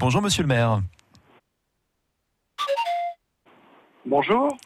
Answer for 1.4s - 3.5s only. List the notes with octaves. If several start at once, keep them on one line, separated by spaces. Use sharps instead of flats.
D6
C#5
A#5
F5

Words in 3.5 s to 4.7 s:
Bonjour.